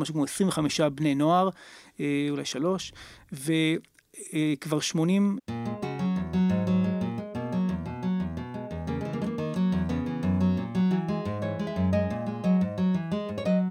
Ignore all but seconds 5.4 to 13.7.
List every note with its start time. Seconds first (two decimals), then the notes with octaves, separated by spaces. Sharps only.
5.48 A#2
5.65 G#3
5.82 C#3 F#4
5.99 F#3
6.16 E2
6.33 F#3
6.49 G#2
6.67 F#3
6.84 G#3
7.01 A#2
7.18 G#3
7.35 B2 A#3
7.52 F#3
7.69 E2
7.86 B2
8.03 F#3
8.20 E2
8.37 B2
8.54 G#3
8.71 E2
8.87 C#3 A#3
9.01 G#3
9.05 E3
9.13 A#3
9.22 G#3
9.26 A#3
9.38 D#3
9.56 F#3
9.72 E2
9.89 C#3 B3
10.06 E3
10.23 F#2
10.40 F#3
10.57 A#2
10.75 F#3
10.91 E3 F#4
11.08 G#3
11.25 G#2
11.42 E3 C#5
11.59 G#3
11.67 E5
11.76 F#2
11.93 G#3 D#5
12.10 A#2
12.26 G#3
12.44 F#3 D#5
12.61 G#2
12.78 F#3
12.94 E3
13.12 G#3
13.29 G#2
13.38 C#5
13.45 F#3 D#5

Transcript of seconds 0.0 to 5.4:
משהו כמו 25 בני נוער, אה, אולי שלוש, ו... אה, כבר 80